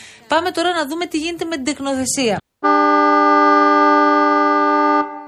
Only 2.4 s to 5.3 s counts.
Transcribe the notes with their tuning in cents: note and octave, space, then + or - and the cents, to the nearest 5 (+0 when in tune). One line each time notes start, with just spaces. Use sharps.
D4 +10 G4 +40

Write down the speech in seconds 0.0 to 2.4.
Πάμε τώρα να δούμε τι γίνεται με την τεκνοθεσία.